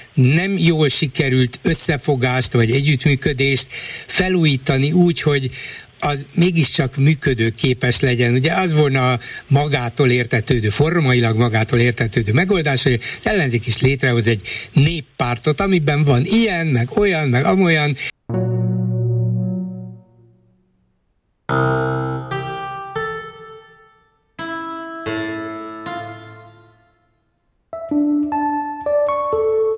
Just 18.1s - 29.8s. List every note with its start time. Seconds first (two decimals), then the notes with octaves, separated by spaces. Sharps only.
18.29 A#2 F#3
21.49 C2
22.31 G4
22.96 A4
24.39 E4
25.06 A2
25.86 F4
27.73 E5
27.91 D4
28.32 A5
28.86 D5
29.09 C#6
29.33 A4